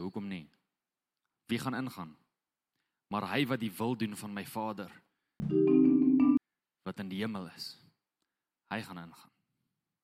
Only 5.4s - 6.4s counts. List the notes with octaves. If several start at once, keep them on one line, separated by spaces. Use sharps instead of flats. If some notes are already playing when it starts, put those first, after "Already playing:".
Already playing: D3 F3 G#3
D#4 G4
C4 D#4
B3 D4
C4
B3 D4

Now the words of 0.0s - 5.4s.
Hoekom nie? Wie gaan ingaan? Maar hy wat die wil doen van my Vader